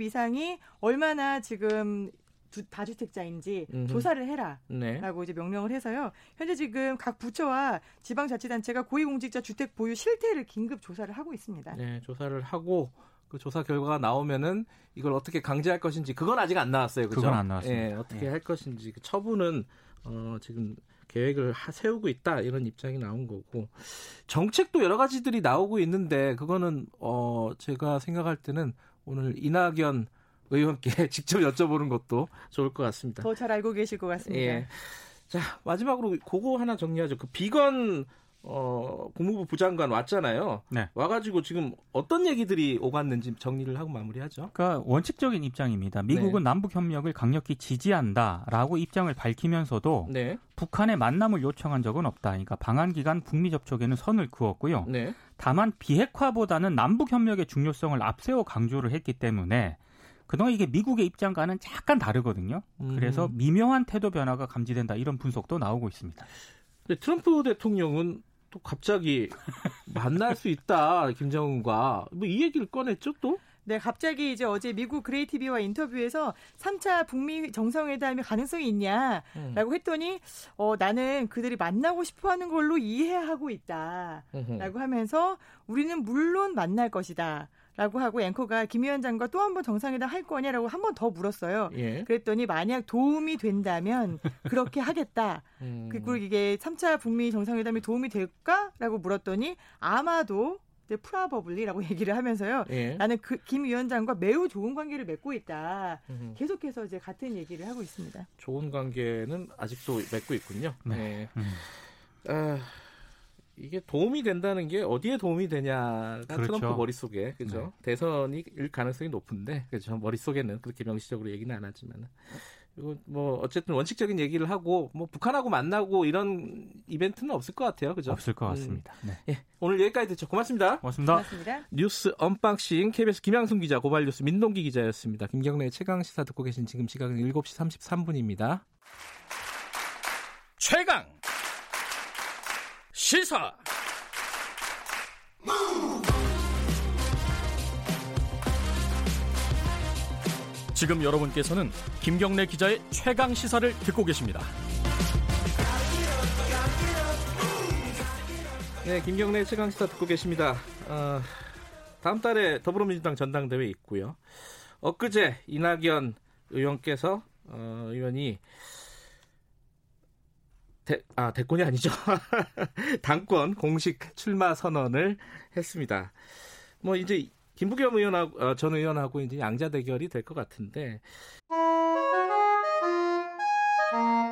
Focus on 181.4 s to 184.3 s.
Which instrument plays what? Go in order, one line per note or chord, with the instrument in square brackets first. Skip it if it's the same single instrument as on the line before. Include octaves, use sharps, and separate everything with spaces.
[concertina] E4
C#5
F#4
G#4
D#5
F4
G#5
D#5
A#3